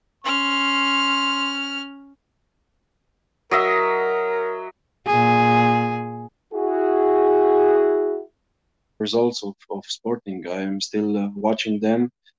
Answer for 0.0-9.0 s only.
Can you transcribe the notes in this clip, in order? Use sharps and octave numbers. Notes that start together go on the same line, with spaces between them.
C#4 C6 F6
F#3 A#4 D#5 E5
A#2 G#4
E4 F#4 G#4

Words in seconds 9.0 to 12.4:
results of, of Sporting. I'm still uh, watching them.